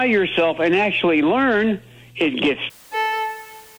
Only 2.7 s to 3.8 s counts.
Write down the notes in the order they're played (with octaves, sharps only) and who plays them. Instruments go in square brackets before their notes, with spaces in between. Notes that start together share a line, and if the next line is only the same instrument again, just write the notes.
[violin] A4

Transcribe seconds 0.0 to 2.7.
yourself and actually learn, it gets